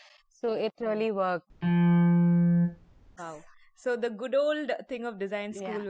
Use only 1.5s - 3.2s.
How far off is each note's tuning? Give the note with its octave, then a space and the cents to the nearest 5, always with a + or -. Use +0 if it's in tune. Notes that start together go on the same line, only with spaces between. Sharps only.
F3 -20